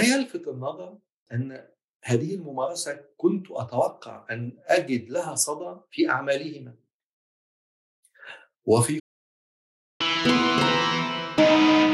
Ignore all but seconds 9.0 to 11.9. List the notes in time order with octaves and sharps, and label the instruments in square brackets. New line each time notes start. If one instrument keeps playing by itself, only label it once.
[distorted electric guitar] E3
[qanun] B3 C6
C5 A#5
[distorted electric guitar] G#2 B3 [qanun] D#4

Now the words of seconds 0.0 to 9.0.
يلفت النظر أن هذه الممارسة كنت أتوقع أن أجد لها صدى في أعمالهما. وفي